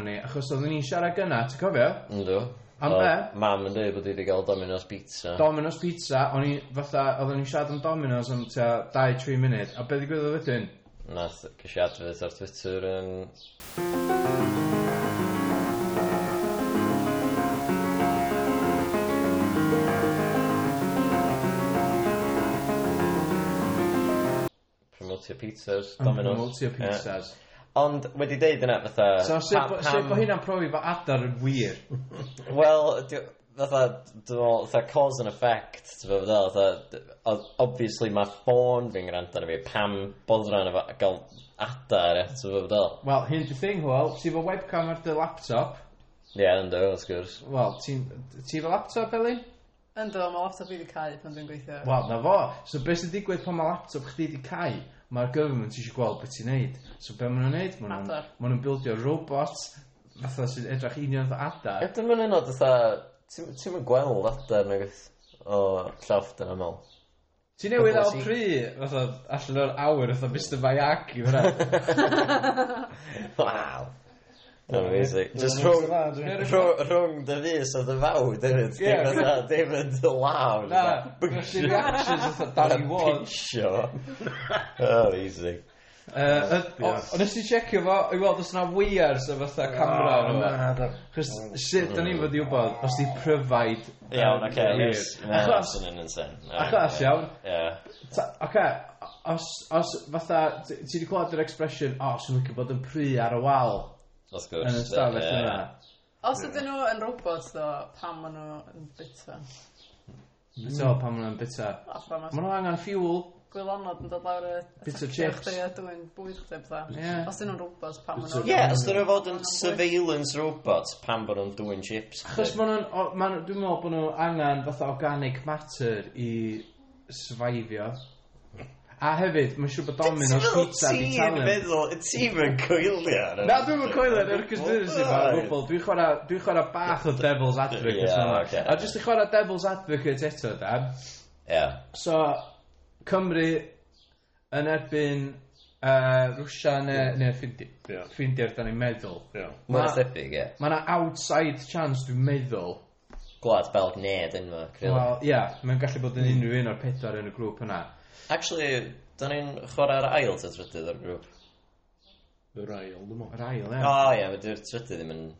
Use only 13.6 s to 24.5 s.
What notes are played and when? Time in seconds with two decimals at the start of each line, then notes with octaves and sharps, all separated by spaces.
13.77 F3
13.93 C4
14.09 F#4
14.25 C3
14.40 G#2
14.56 D#3
14.72 G#3
14.87 G#1
15.03 G#2
15.19 F#3
15.35 C#4
15.50 A#1
15.66 A#2
15.81 F#3
15.97 A#1
16.12 A#1
16.28 F3
16.43 G#3
16.59 C4
16.75 G#2
16.90 C#3
17.06 G#3
17.22 C4
17.37 C#2
17.53 C#3
17.69 F#3
17.84 C#4
18.00 C#2
18.16 C#3
18.31 G#3
18.47 C4
18.63 F2
18.78 F3
18.94 G#3
19.09 C#4
19.24 F#2
19.41 G#2
19.56 D#3
19.72 A#3
19.87 G#1
20.03 D#3
20.18 G#3
20.34 C4
20.50 G#2
20.65 C#3
20.82 F#3
20.96 C4
21.12 C#2
21.28 C3
21.43 F#3
21.59 C#4
21.75 C#2
21.90 A#2
22.06 G#3
22.22 C#4
22.37 C2
22.53 C#3
22.69 G#3
22.84 F2
23.00 F2
23.16 D#3
23.31 F#3
23.47 C#4
23.62 G#2
23.78 F3
23.94 C4
24.09 D#4
24.25 C3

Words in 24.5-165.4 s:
promotio pizzas, Domino's. Promotio pizzas. Yeah. Ond wedi deud yna fatha... So, sef bod hynna'n profi bod adar yn wir? Wel, fatha, dwi'n meddwl, fatha cause and effect, ti'n meddwl, fatha, fatha, obviously mae ffôn fi'n gwrando arno fi, pam bod rhan efo gael adar, ti'n meddwl, Wel, hyn dy thing, wel, ti fo webcam ar dy laptop, Ie, yeah, ynddo, wrth gwrs. wel, ti'n ti fo laptop, Elin? Ynddo, mae laptop i wedi cael pan dwi'n gweithio. Wel, na fo. So, beth sy'n digwydd pan mae laptop chdi wedi cael? Mae'r government eisiau gweld beth ti'n neud. So, be maen nhw'n neud? Maen nhw'n- Adar. maen nhw'n bildio robots fatha sy'n edrych union fatha adar. Ydyn nhw'n mynd yn fatha, Ti'n ti'm yn gweld adar nagwyt o llawft yn amal. Ti o al pry fatha allan o'r awyr fatha Mr Miyagi fyna. Waw. Amazing. Just rhwng, rhwng dy fus o dy fawd hefyd. Dim yna, dim yn dy law. Na, reactions fatha Danny Ward. Pinsio. Amazing. Yy y- o- nes ti checio fo i weld os yna wires a fatha camera arno yma. Na do. Achos mm. sut da ni fod i wybod, os 'di pryfaid Iawn oce, neis ma' hynna'n Achos swnio'n insane. Achos iawn. Ie. Ta- ocê os os fatha ti ti 'di clywed yr expression o 'swn i'n licio bod yn pry ar y wal Wrth gwrs yn y stafell ie. yna. Os ydyn nhw yn robots ddo, pam maen nhw yn bita? Beto pan maen nhw'n bita? Alla ma' Ma' nhw angen fuel gwylonod yn dod lawr y... Bits o chips. ...a dwi'n bwyd chdi bydda. bethau. Os dyn nhw'n robots, pam maen nhw'n... Ie, os dyn nhw fod yn surveillance robot, pam bod nhw'n dwi'n chips. Achos maen nhw'n... Dwi'n meddwl bod nhw angen fatha organic matter i survivio. A hefyd, mae'n siŵr bod Domino's Pizza di talu. Ti'n meddwl, ti'n yn coelio? Na, dwi'n yn coelio yn yr conspiracy fan o gwbl. Dwi'n chwarae dwi chwara bach o Devil's Advocate. yeah, okay. A jyst i chwarae Devil's Advocate eto, da. Ie. So, Cymru yn erbyn uh, Rwsia neu, neu ffindi, yeah. ffrindiau da ni'n meddwl. Yeah. Mae'n thebyg, ie. Mae yna outside chance, dwi'n meddwl. Gwlad Belg neu Denmark, really. Wel, ie, yeah, mae'n gallu bod yn unrhyw un o'r pedwar yn y grŵp yna. Actually, da ni'n chwarae'r ail ta trydydd o'r grŵp. Yr ail, dwi'n meddwl. Yr ail, ie. O, ie, yeah, trydydd ddim yn...